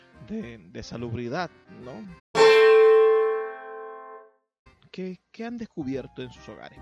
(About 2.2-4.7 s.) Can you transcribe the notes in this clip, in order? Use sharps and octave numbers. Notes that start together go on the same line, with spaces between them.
A3 C4 A4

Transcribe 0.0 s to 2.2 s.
de, de salubridad, ¿no?